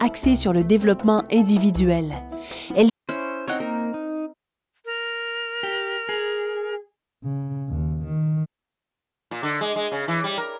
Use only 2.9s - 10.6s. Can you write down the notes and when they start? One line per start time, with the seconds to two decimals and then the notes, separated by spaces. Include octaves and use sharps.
3.09 C#4 E4 C5
3.48 C4 D#4 C#5 F#5 G5
3.60 A#3 A#4
3.94 D#4
4.85 A#4
5.63 G4
6.09 G#4
7.24 C#3
7.69 D#2
8.04 D#3
9.31 A#2
9.43 D3
9.61 G#3
9.76 G#3
9.92 C#3
10.08 E3
10.24 G3
10.38 A#4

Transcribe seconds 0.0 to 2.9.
axée sur le développement individuel. Elle